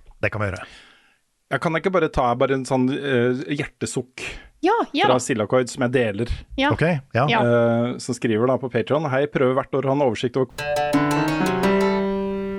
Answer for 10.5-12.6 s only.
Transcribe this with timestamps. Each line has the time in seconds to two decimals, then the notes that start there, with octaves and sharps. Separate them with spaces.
10.58 D3
10.76 D3
10.93 D3 E3
11.11 A3
11.16 D#3
11.28 C#4
11.40 F#3
11.46 C3
11.63 E3 G3
11.81 A3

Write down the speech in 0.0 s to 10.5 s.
Det kan vi gjøre. Jeg kan ikke bare ta bare en sånn uh, hjertesukk Ja, ja fra da. Silakoid som jeg deler. Ja. Okay, ja. Ja. eh, som skriver da på Patreon Hei, prøver hvert år å ha en oversikt over